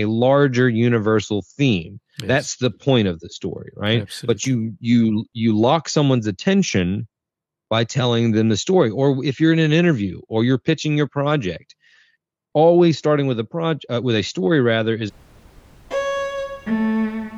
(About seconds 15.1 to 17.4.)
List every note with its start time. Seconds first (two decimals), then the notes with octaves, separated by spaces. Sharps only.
15.91 C#5
16.65 A3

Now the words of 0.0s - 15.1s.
a larger universal theme. Yes. That's the point of the story, right? Absolutely. But you you you lock someone's attention by telling them the story or if you're in an interview or you're pitching your project always starting with a project uh, with a story rather is